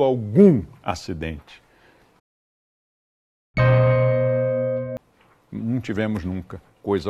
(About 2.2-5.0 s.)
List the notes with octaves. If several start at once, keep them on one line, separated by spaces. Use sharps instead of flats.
B2 C5 D#5 C#7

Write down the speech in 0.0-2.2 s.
algum acidente.